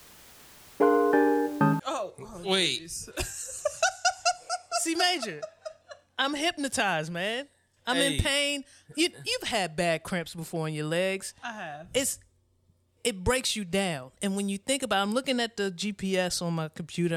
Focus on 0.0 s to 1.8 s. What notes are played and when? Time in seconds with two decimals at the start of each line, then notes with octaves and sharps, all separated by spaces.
0.80 D4 G#4 A#4 F5 C6 F#6
1.13 D4 G4 A#4 G#5 G6 A6
1.61 D#3 G#3 C#4 A5 D#6 G6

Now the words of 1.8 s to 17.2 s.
Oh, oh Wait. See, Major, I'm hypnotized, man. I'm Hey. in pain. You, you've had bad cramps before in your legs. I have. It's it breaks you down. And when you think about, I'm looking at the GPS on my computer.